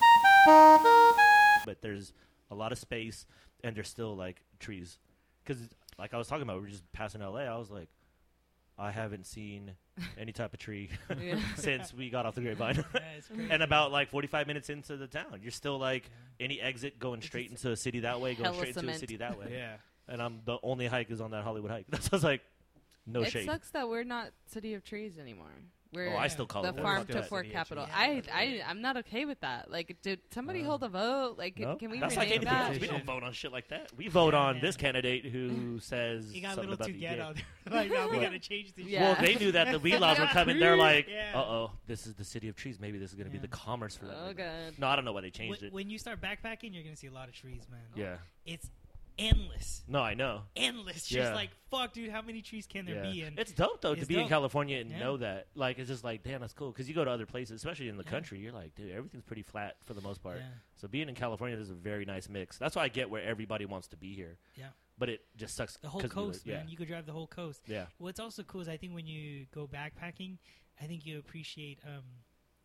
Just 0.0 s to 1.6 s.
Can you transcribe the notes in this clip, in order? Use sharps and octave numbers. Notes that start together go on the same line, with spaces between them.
A#5
G5
D#4
A#4
G#5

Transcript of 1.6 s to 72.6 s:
But there's a lot of space, and there's still like trees. Because, like I was talking about, we were just passing LA. I was like, I haven't seen any type of tree Yeah. since we got off the grapevine. Yeah, it's and about like 45 minutes into the town, you're still like Yeah. any exit going straight into a city that way, going Hella straight into a city that way. Yeah. And I'm the only hike is on that Hollywood hike. That's I was like, no it shade. sucks that we're not City of Trees anymore. We're Oh, I still call the it that. farm Fuck to fork capital. Trees. I, I, I'm not okay with that. Like, did somebody No. hold a vote? Like, No? can we That's like rename anything that? We don't vote on shit like that. We vote on Yeah. this candidate who says he got a little about too the ghetto. EPA. like, no, we gotta change this. Yeah. Well, they knew that the weed laws were coming. They're like, Yeah. uh oh, this is the city of trees. Maybe this is going to Yeah. be the commerce for that. Oh god. No, I don't know why they When, changed it. when you start backpacking, you're gonna see a lot of trees, man. Yeah. It's endless, No, I know. endless. Yeah. Like fuck, dude. How many trees can there Yeah. be? And It's dope though to It's be in dope. California and Yeah. know that. Like it's just like, damn, that's cool. Because you go to other places, especially in the Yeah. country, you're like, dude, everything's pretty flat for the most part. yeah, So being in California is a very nice mix. That's why I get where everybody wants to be here. Yeah. But it just sucks. the whole 'cause we live- coast, man. Yeah. You could drive the whole coast. yeah. What's also cool is I think when you go backpacking, I think you appreciate um,